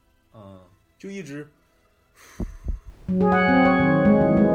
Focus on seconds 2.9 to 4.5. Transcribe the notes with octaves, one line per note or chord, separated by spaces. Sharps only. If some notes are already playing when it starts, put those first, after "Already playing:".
F#3
G#4
F#5
C4
C#5
D#3
G#3
E3
G#3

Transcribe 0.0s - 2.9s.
嗯。就一直